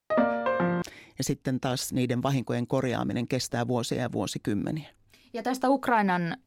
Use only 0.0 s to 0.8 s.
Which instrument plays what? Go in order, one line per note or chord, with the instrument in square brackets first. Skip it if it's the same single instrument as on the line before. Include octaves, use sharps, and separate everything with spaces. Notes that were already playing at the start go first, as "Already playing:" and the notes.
[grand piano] D#5
A#3 D5
C5
F3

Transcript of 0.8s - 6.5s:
Ja sitten taas niiden vahinkojen korjaaminen kestää vuosia ja vuosikymmeniä. Ja tästä Ukrainan